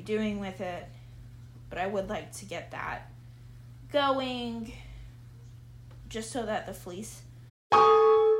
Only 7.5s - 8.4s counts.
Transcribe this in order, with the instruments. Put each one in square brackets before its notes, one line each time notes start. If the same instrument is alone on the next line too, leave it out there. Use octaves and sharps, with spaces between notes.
[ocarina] A4 [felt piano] G#5 C#6 D#6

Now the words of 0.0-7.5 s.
doing with it, but I would like to get that going just so that the fleece